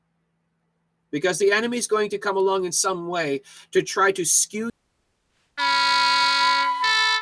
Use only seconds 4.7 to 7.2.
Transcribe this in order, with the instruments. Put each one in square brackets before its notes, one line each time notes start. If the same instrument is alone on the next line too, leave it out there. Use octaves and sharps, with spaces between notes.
[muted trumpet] C#4 [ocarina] B5
[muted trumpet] A4